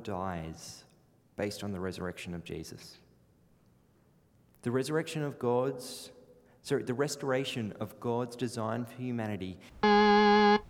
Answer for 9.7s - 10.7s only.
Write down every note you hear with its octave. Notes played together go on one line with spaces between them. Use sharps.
G#3 G#4